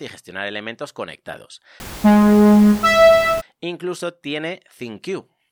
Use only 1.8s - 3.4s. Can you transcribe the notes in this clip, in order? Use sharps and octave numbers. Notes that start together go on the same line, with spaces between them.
G#3
E5